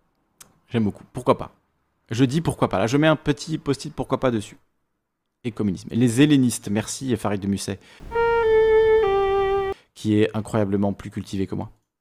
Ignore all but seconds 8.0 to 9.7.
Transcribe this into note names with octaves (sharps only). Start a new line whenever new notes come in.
A#4
A4
G4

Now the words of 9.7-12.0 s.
qui est incroyablement plus cultivé que moi.